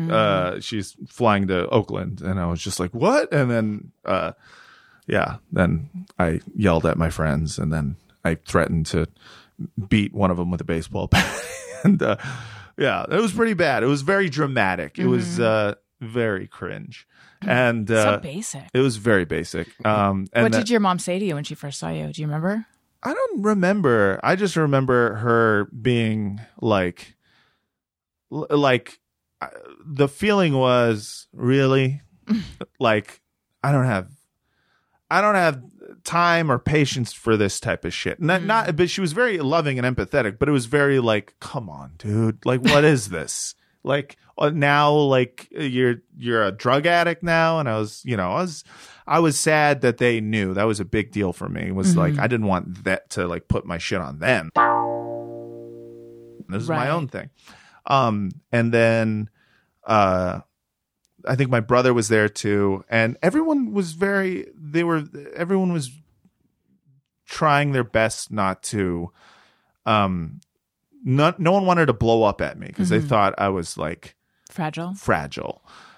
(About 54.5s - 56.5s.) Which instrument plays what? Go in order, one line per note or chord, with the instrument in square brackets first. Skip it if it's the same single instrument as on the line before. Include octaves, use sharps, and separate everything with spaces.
[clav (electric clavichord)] A#2 A#3 D4 A#5